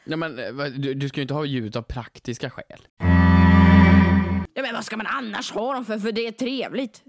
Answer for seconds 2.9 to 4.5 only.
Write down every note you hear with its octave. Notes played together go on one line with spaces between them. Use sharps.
F2 G3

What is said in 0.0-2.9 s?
Ja, men, eh, du, du ska ju inte ha djur av praktiska skäl.